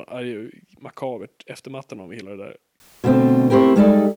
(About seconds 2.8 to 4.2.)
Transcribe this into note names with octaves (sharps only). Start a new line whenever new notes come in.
B2 D3 A3 C4
A3 C4 E4 G4 A#4
G3 G#3 D#4 A4 D5 E5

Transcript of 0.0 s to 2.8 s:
Det är ju makabert. Eftermatten av hela det där